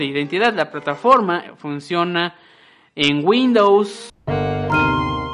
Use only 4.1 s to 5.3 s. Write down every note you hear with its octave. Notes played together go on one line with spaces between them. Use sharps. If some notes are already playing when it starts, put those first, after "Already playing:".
G1 A#3 F#5
D#2 C3 D#3 A#5 C6 F6 D#7